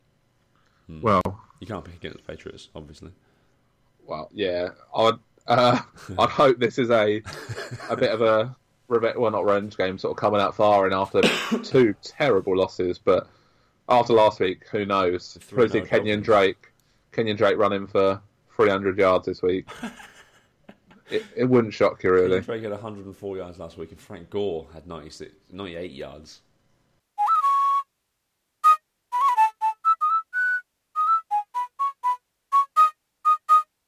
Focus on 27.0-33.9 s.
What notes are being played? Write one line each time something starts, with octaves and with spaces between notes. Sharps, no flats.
G#5
E6
D#6
C#6
D#6
B5
C#6
B5
A5
A5
E6
D#6
E6
F#6
D#6
E6
G#5
B5
C#6
B5
C#6
D#6
D#6
D#6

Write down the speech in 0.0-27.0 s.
Hmm. Well, you can't pick against the Patriots, obviously. Well, yeah, I'd uh, I'd hope this is a a bit of a well, not revenge game, sort of coming out firing after two terrible losses. But after last week, who knows? Supposedly Kenyon Drake, Kenyon Drake running for 300 yards this week. it, it wouldn't shock you, really. Drake had 104 yards last week, and Frank Gore had 96, 98 yards.